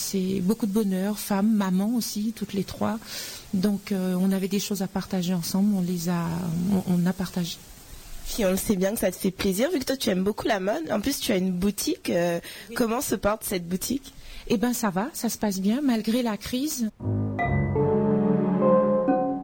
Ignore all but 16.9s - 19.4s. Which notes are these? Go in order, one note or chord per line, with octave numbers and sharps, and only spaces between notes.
G#1
G1 C#2 F#2 F5
D3 F#3 G#3 A4
C5
C#4